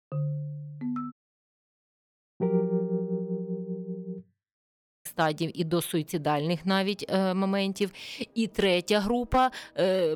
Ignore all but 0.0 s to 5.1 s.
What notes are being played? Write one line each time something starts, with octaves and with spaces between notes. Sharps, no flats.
D3
B3
E6
F3 F#3 G4 A#4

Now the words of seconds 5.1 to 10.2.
стадій, і до суїцидальних навіть е, моментів. І третя група, е,